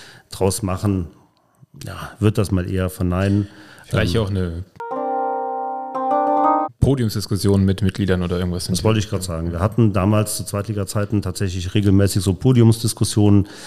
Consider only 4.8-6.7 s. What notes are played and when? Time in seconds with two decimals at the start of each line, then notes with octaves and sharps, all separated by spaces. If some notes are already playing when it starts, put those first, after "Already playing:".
Already playing: A#4
4.91 C4
4.96 D4
5.95 C4
6.11 D4
6.27 D4
6.37 D4
6.44 D#4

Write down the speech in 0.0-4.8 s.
draus machen, ja, wird das mal eher verneinen. Vielleicht ähm, auch eine